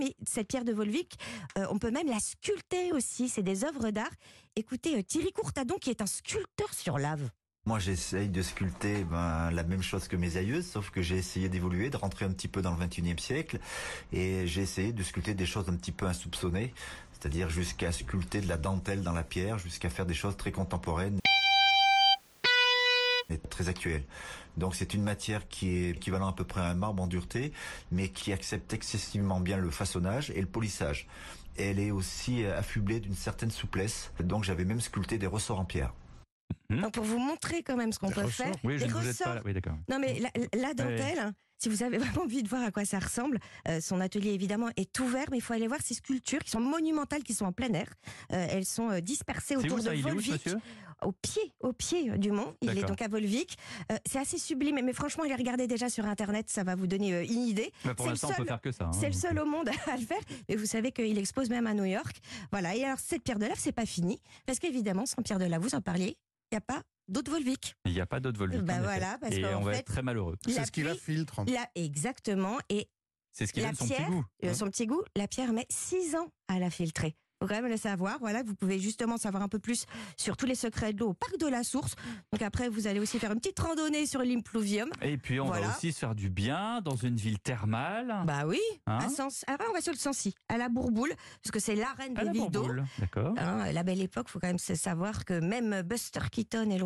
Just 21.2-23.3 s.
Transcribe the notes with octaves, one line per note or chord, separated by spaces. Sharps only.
G5
B4